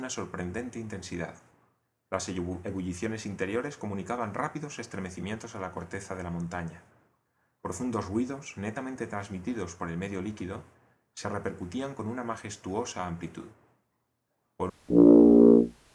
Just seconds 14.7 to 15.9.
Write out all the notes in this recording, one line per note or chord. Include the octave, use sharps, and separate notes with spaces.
A#1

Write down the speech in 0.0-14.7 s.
una sorprendente intensidad. Las ebulliciones interiores comunicaban rápidos estremecimientos a la corteza de la montaña. Profundos ruidos, netamente transmitidos por el medio líquido, se repercutían con una majestuosa amplitud. Por